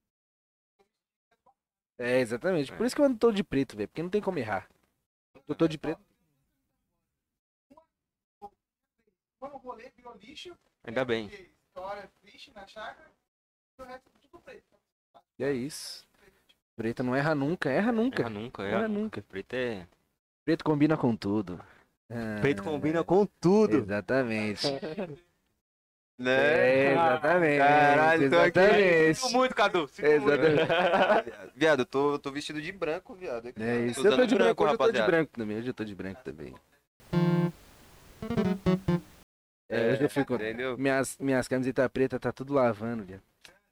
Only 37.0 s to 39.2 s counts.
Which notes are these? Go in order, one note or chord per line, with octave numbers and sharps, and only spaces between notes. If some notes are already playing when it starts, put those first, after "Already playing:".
D#3 F3
A3
A#3
G3 A3
F#3 G#3
E3 F#3
D#3 F3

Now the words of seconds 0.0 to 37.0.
É, exatamente. Por isso que eu ando todo de preto, velho. Porque não tem como errar. Eu tô de preto. Quando o rolê virou lixo, Ainda bem. porque história triste na chácara, e o resto tudo preto. E é isso. Preto não erra nunca. Erra nunca. Erra nunca, Erra erra. nunca. Preto é. Preto combina com tudo. Ah, Preto combina com tudo. Exatamente. Né? É, exatamente. Caralho, tô aqui. exatamente. Sinto muito, Cadu. Sinto muito. Exatamente. Viado, eu tô, tô vestido de branco, viado. É isso. Tô Eu tô de branco, hoje eu tô de branco também. Hoje eu tô de branco também.